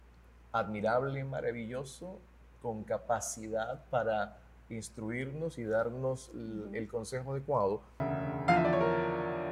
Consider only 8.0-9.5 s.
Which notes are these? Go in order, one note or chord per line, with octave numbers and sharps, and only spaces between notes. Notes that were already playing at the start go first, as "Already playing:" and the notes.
Already playing: E1 D2 C#3 E5
E2 D3 F3 F5
E5
D5
C#5
A#4